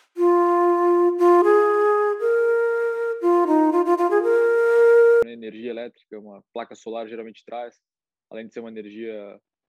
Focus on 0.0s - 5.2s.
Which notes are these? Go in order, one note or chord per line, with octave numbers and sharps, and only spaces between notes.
F4
F4
G#4
A#4
F4
D#4
F4
F4
F4
G#4
A#4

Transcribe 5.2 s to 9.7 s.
Né? Energia elétrica, uma placa solar geralmente traz, além de ser uma energia